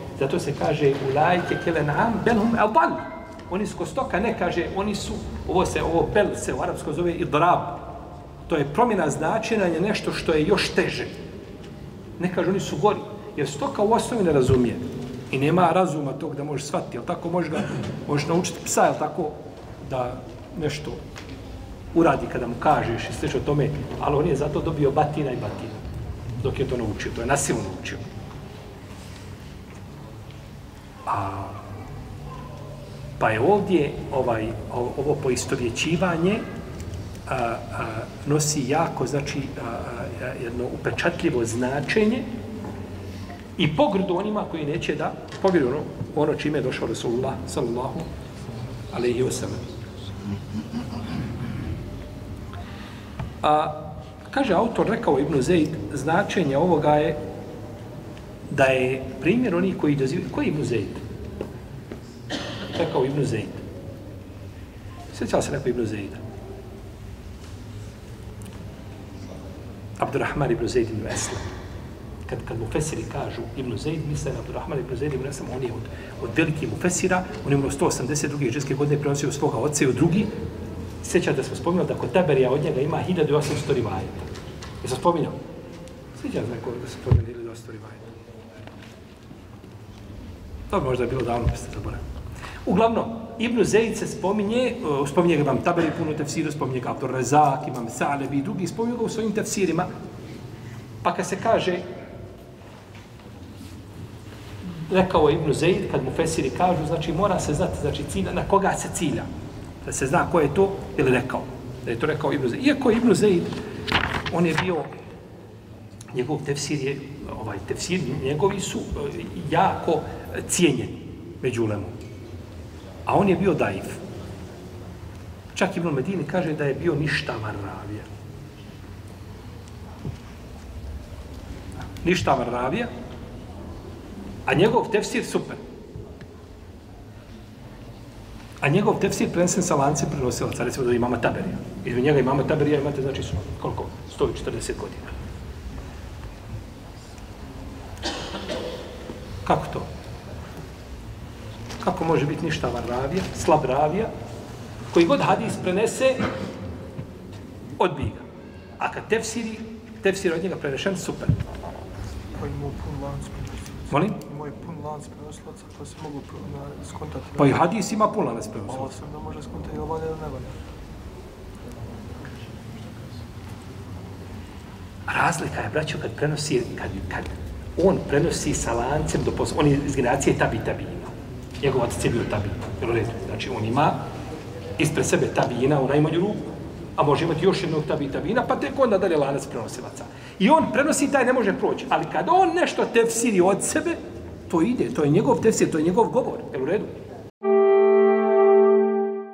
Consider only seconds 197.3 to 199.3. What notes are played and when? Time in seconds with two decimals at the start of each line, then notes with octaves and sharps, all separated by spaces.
197.44 A3 G4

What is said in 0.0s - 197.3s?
zato se kaže u lajke kelenam belhum elban. Oni su kostoka, ne kaže, oni su, ovo se, ovo bel se u arapsko zove idrab. To je promjena značenja, je nešto što je još teže. Ne kaže, oni su gori. Jer stoka u osnovi ne razumije. I nema razuma tog da može shvatiti. Jel tako može ga, može naučiti psa, jel tako, da nešto uradi kada mu kažeš i sliče o tome, ali on je zato dobio batina i batina dok je to naučio. To je nasilno naučio. A, pa je ovdje ovaj, ovo poistovjećivanje a, a, nosi jako, znači, a, a, jedno upečatljivo značenje i pogrdu onima koji neće da povjeruju ono, ono čime je došao Rasulullah, sallallahu alaihi wa sallam. A, kaže autor, rekao Ibnu Zeid, značenje ovoga je da je primjer onih koji dozivaju... Koji je Ibnu Zeid? Rekao Ibnu Zeid. Sjećala se neko Ibnu Zeida? Abdurrahman ibn Zeid ibn Eslam. Kad, kad mu fesiri kažu Ibn Zeid, misle na Abdurrahman ibn Zeid ibn Eslam, on je od, od velikih mu fesira, on je umro 182. ženske godine, prenosio svoga oca i od drugi. Sjećate da smo spominjali da kod Taberija od njega ima 1800 rivajeta. Je sam spominjao? Sjećate da da se spominjali 1800 rivajeta? To možda bilo davno, pa ste zaboravili. Uglavnom, Ibn Zeid se spominje, uh, spominje ga vam Taberi puno tefsiru, spominje ga Abdur Rezak, imam Salebi i drugi, spominje ga u svojim tefsirima. Pa kad se kaže, rekao Ibn Zeid, kad mu Fesiri kažu, znači mora se znati, znači cilja, na koga se cilja. Da se zna ko je to, ili rekao. Da je to rekao Ibn Zaid. Iako Ibn Zaid, on je bio, njegov tefsir je ovaj tefsir njegovi su eh, jako cijenjeni među ulemom. A on je bio daif. Čak Ibn Medini kaže da je bio ništavan ravija. Ništavan ravija, a njegov tefsir super. A njegov tefsir prenesen sa lancem prenosilaca, recimo da imama Taberija. Izme njega imama Taberija imate, znači, su, koliko? 140 godina. Kako to? Kako može biti ništavan ravija, slab ravija, koji god hadis prenese, odbija ga. A kad tefsiri, tefsir od njega prenešen, super. Pa prenosilaca. Molim? Imao je pun lanac prenosilaca, pa se mogu na, skontati. Pa i hadis ima pun lanac prenosilaca. Malo sam da može skontati, ili valja ili ne valja. Razlika je, braćo, kad prenosi, kad, kad on prenosi sa lancem do posla, on je iz generacije tabi tabina. Njegov otac je bio tabi, jel u redu? Znači, on ima ispred sebe tabina u najmanju ruku, a može imati još jednog tabi tabina, pa tek onda dalje lanac prenosilaca. I on prenosi, taj ne može proći. Ali kad on nešto tefsiri od sebe, to ide, to je njegov tefsir, to je njegov govor, je u redu?